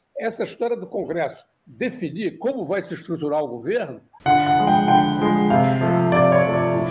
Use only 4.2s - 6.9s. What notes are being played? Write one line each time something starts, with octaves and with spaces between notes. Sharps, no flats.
D3 F#5
F#5
F3 G#3
G5
D3 G5
F3 G#3
C3 F5
F3 A3
C3 D5
C#5
F3 A3
D5
A2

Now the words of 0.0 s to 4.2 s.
essa história do Congresso definir como vai se estruturar o governo